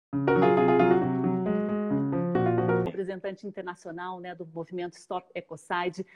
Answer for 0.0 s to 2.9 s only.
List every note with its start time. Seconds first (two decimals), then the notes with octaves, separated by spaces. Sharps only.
0.13 C#3
0.27 F#4 A#4
0.36 F#3
0.42 F4 G#4
0.57 C3 F4 G#4
0.68 F4 G#4
0.79 F#3 F4 G#4
0.91 F#4
1.02 C3 F#4
1.24 F#3
1.46 G#3
1.69 G#3
1.90 C#3
2.12 F3
2.35 A#2 F#4
2.46 F4
2.58 F3 F#4
2.68 F#4 A#4